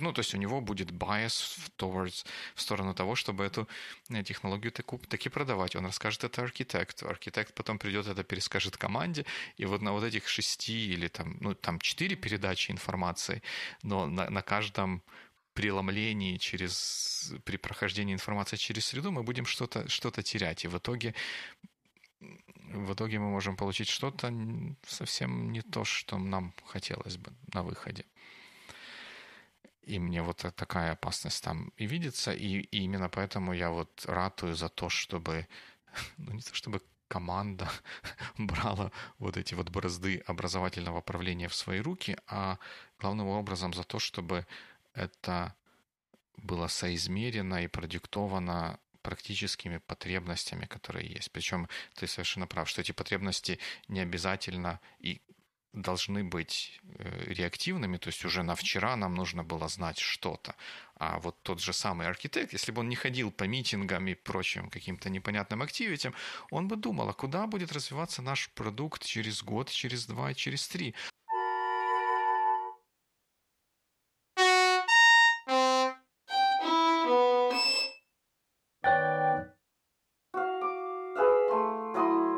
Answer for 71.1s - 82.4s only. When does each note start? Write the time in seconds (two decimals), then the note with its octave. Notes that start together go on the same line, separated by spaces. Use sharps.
71.30 F#4 A#4 A5 B5
74.38 F#4
74.89 A#5
75.48 C4
76.29 G5
76.61 E4
77.06 B3
77.52 E7
78.84 D#3 B3 C#5 D5 G5 F#6 A6
80.34 F#4 F5
80.61 D6
81.15 G#4 B4 E5 F5
81.48 A3 C6
81.94 F#3 E4 C6 D#6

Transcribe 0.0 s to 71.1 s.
Ну, то есть у него будет bias towards, в сторону того, чтобы эту э, технологию таку, таки продавать. Он расскажет это архитекту. Архитект потом придет, это перескажет команде. И вот на вот этих шести или там, ну, там четыре передачи информации, но на, на каждом преломлении, через, при прохождении информации через среду мы будем что-то что терять. И в итоге в итоге мы можем получить что-то совсем не то, что нам хотелось бы на выходе. И мне вот такая опасность там и видится, и, и именно поэтому я вот ратую за то, чтобы, ну не то чтобы команда брала вот эти вот бразды образовательного правления в свои руки, а главным образом за то, чтобы это было соизмерено и продиктовано практическими потребностями, которые есть. Причем ты совершенно прав, что эти потребности не обязательно и должны быть э, реактивными, то есть уже на вчера нам нужно было знать что-то. А вот тот же самый архитект, если бы он не ходил по митингам и прочим каким-то непонятным активитям, он бы думал, а куда будет развиваться наш продукт через год, через два, через три?